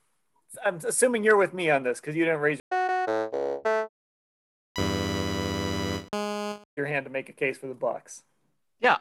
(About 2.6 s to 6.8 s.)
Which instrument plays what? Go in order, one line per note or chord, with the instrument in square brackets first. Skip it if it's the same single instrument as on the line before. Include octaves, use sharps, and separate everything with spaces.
[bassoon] F#4
F#4
A2
C#2
A3
[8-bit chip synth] E2 G2 B5
G#3